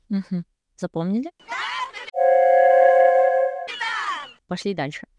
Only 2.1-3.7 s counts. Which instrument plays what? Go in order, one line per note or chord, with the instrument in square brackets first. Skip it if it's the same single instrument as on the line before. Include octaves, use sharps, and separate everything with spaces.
[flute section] C5 C#5 F5 F#5